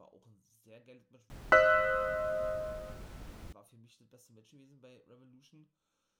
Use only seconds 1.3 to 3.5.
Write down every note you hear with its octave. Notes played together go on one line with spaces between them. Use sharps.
C5 D#5 E6 F#6 B6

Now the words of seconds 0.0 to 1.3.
War auch ein sehr geiles Match.